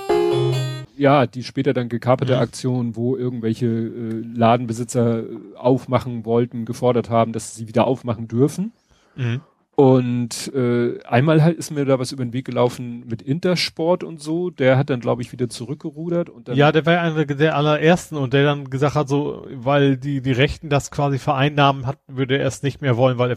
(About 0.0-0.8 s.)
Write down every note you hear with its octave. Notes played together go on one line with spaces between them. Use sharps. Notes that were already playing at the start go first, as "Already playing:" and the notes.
Already playing: G4
F3 F4 G#4
C3
D#4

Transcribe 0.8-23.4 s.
ja, die später dann gekaperte mhm. Aktion, wo irgendwelche äh, Ladenbesitzer äh, aufmachen wollten, gefordert haben, dass sie wieder aufmachen dürfen. Mhm. Und äh, einmal halt ist mir da was über den Weg gelaufen mit Intersport und so. Der hat dann, glaube ich, wieder zurückgerudert. Und dann ja, der war einer der allerersten und der dann gesagt hat, so, weil die, die Rechten das quasi vereinnahmen hat, würde er es nicht mehr wollen, weil er